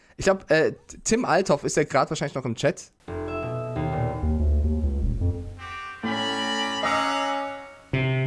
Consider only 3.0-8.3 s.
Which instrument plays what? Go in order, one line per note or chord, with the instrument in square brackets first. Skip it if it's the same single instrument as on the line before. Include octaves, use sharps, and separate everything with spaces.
[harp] F1
E5
B2
D#2
A#2
[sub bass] D#2
D2
D#2
C#2
D#1
F2
[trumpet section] C4 F#4 G4
[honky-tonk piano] A2 [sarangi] C#4 [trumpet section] D5 A#5 B5
[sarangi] C#4 [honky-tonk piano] D#5 D6 E6 [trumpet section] F5 F#5 A#5
[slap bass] C3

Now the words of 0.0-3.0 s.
Ich glaube, äh, Tim Althoff ist ja gerade wahrscheinlich noch im Chat.